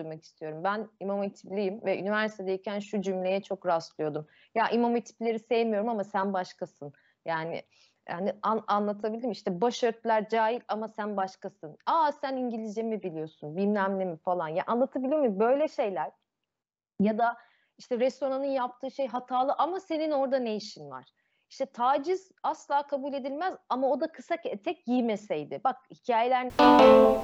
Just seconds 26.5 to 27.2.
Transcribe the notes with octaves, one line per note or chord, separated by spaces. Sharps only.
B3 D4
A3 C4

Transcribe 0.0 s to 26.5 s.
duymak istiyorum. Ben imam hatipliyim ve üniversitedeyken şu cümleye çok rastlıyordum. Ya imam hatipleri sevmiyorum ama sen başkasın. Yani yani an, anlatabildim işte başörtüler cahil ama sen başkasın. Aa sen İngilizce mi biliyorsun bilmem ne mi falan. Ya anlatabiliyor muyum? Böyle şeyler ya da işte restoranın yaptığı şey hatalı ama senin orada ne işin var? İşte taciz asla kabul edilmez ama o da kısa etek giymeseydi. Bak hikayeler